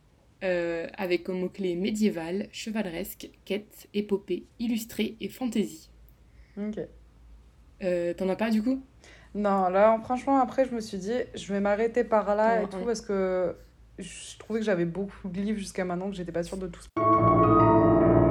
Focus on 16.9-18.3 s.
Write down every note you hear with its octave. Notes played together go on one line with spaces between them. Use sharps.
A2 C#6
A#1 C#6
C#6
A2
D#6
A2 A#5
A#1
A#1